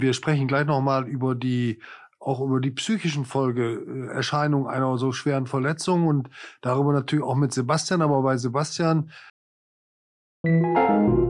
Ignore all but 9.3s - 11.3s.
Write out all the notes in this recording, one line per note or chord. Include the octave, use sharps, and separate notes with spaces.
E3 B6
F4 G#5
C4 A4 F5 F#5 G#5 A#5
G#3 D#4 A#4
G#1 B2 F4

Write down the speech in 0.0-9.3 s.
Wir sprechen gleich nochmal über die auch über die psychischen Folgeerscheinungen einer so schweren Verletzung und darüber natürlich auch mit Sebastian. Aber bei Sebastian